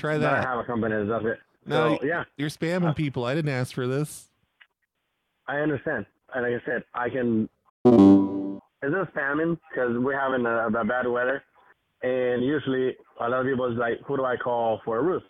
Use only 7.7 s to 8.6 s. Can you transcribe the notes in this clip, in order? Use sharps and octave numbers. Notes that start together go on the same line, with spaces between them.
B2
A#2
G2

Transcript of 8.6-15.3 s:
It's not spamming because we're having a, a bad weather, and usually a lot of people is like, "Who do I call for a roof?"